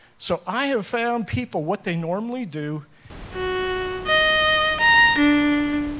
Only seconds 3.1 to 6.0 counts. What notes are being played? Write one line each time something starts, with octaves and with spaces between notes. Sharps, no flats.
F#4
D#5
A#5
D4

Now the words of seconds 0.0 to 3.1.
So I have found people what they normally do